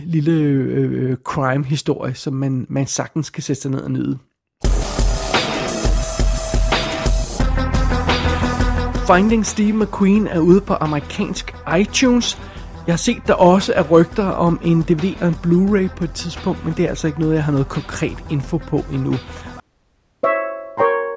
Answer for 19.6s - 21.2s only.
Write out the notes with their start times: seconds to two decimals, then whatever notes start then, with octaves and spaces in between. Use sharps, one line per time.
20.23 C5 C#5 E5
20.77 A#4 C#5 G5 A#5 C6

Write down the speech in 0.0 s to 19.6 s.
lille øh, crime-historie, som man, man sagtens kan sætte sig ned og nyde. Finding Steve McQueen er ude på amerikansk iTunes. Jeg har set der også er rygter om en DVD og en Blu-ray på et tidspunkt, men det er altså ikke noget, jeg har noget konkret info på endnu. Og